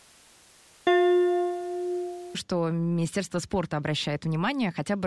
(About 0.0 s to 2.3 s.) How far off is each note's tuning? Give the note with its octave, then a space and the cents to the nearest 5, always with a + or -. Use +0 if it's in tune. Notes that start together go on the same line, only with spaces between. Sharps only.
F4 +40 F5 +0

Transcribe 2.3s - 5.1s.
что Министерство спорта обращает внимание, хотя бы